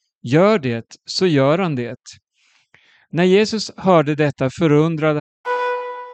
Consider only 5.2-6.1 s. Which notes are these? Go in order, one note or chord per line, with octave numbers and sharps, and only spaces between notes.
B4